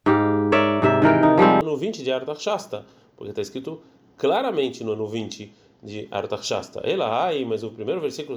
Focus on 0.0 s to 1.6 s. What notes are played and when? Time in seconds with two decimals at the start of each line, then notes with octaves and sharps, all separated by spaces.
0.06 G#2 G4 F5
0.52 A#4 C#5 D5 E5
0.82 G#2 C3 E5
1.02 D#3 E3 A#4 G5
1.23 D#4
1.38 F3 G3 G#3 C4